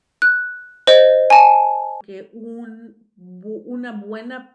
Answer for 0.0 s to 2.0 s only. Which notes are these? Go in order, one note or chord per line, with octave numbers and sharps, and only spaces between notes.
F#6
C5 D#5
G#5 A5